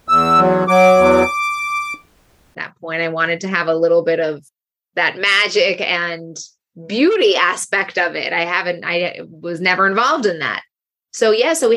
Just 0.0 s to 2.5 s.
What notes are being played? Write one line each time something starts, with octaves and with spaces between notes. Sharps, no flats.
E2 E6
F#3
F#3 D6
E2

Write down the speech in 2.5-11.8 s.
that point. I wanted to have a little bit of that magic and beauty aspect of it. I haven't, I was never involved in that. So yeah, so we